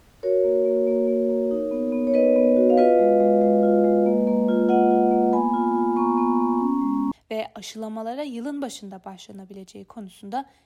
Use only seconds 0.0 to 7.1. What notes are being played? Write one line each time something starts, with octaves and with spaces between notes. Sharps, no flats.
F#4 A#4 C#5
A#3
A#3
A#3
A#3
A#3
D#4
B3
B3
C#5
D#4 B4 D#5
B3
F#4
F5
F4 B4 D#5
G#3
G#3
G#3
F4
G#3
A#3
A#3
F4
F4 D#5 F#5
F4
A#3
B3 G#5 B5
F4
F4
B3 A#5 C#6
B3
B3
C#4
G#3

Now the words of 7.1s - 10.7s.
ve aşılamalara yılın başında başlanabileceği konusunda